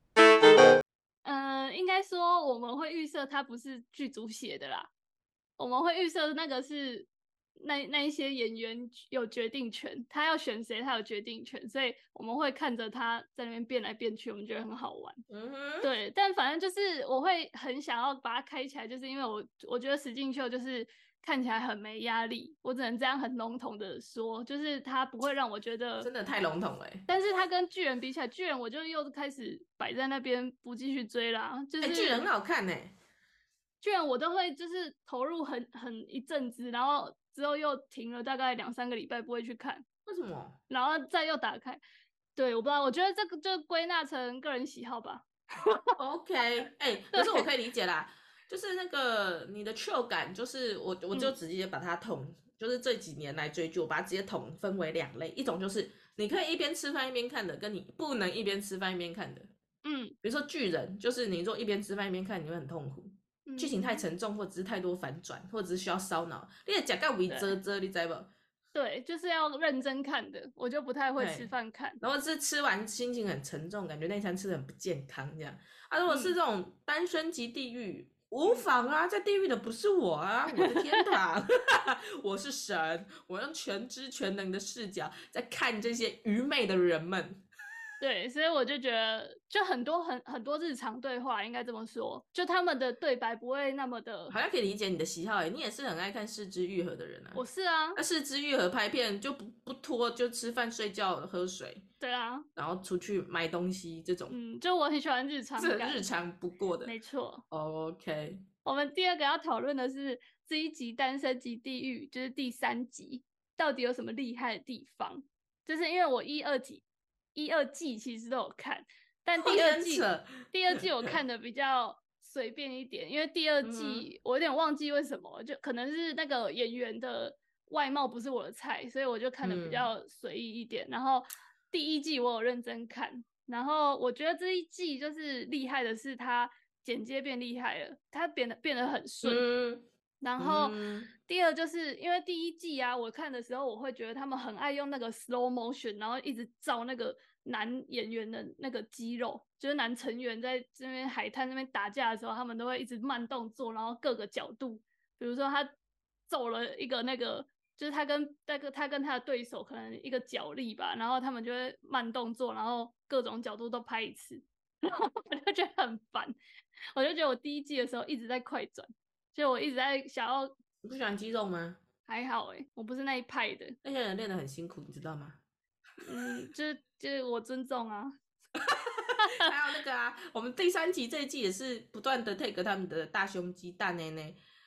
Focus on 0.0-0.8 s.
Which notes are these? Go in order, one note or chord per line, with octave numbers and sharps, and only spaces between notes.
A3 E4
D#3 G#3 A4
B2 D#3 G#4 C5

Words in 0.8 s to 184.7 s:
嗯、呃，应该说我们会预设他不是剧组写的啦，我们会预设那个是。那那一些演员有决定权，他要选谁，他有决定权，所以我们会看着他在那边变来变去，我们觉得很好玩。嗯哼，对，但反正就是我会很想要把它开起来，就是因为我我觉得实境秀就是看起来很没压力，我只能这样很笼统的说，就是它不会让我觉得真的太笼统了。但是它跟巨人比起来，巨人我就又开始摆在那边不继续追啦。就是、欸、巨人很好看呢，巨人我都会就是投入很很一阵子，然后。之后又停了大概两三个礼拜，不会去看。为什么？然后再又打开，对，我不知道。我觉得这个就归纳成个人喜好吧。OK，哎、欸，可是我可以理解啦，就是那个你的 chill 感，就是我我就直接把它统，嗯、就是这几年来追剧，我把它直接统分为两类，一种就是你可以一边吃饭一边看的，跟你不能一边吃饭一边看的。嗯，比如说巨人，就是你如果一边吃饭一边看，你会很痛苦。剧情太沉重，或者是太多反转，或者是需要烧脑。你也讲个尾遮遮，你知不？对，就是要认真看的，我就不太会吃饭看。然后是吃完心情很沉重，感觉那餐吃的很不健康这样。啊，如果是这种单身级地狱，嗯、无妨啊，在地狱的不是我啊，我的天堂，我是神，我用全知全能的视角在看这些愚昧的人们。对，所以我就觉得，就很多很很多日常对话，应该这么说，就他们的对白不会那么的，好像可以理解你的喜好诶，你也是很爱看四肢愈合的人啊。我是啊，那四肢愈合拍片就不不拖，就吃饭睡觉喝水。对啊，然后出去买东西这种，嗯，就我很喜欢日常，这日常不过的，没错。OK，我们第二个要讨论的是这一集《单身级地狱》，就是第三集，到底有什么厉害的地方？就是因为我一二集。一二季其实都有看，但第二季第二季我看 的比较随便一点，因为第二季我有点忘记为什么，就可能是那个演员的外貌不是我的菜，所以我就看的比较随意一点。嗯、然后第一季我有认真看，然后我觉得这一季就是厉害的是他剪接变厉害了，他变得变得很顺。嗯然后 第二就是因为第一季啊，我看的时候我会觉得他们很爱用那个 slow motion，然后一直照那个男演员的那个肌肉，就是男成员在这边海滩那边打架的时候，他们都会一直慢动作，然后各个角度，比如说他揍了一个那个，就是他跟那个他跟他的对手可能一个角力吧，然后他们就会慢动作，然后各种角度都拍一次，然后我就觉得很烦，我就觉得我第一季的时候一直在快转。就我一直在想要，你不喜欢肌肉吗？还好哎，我不是那一派的。那些人练得很辛苦，你知道吗？嗯，就是就是我尊重啊。还有那个啊，我们第三集这一季也是不断的 take 他们的大胸肌、大内内。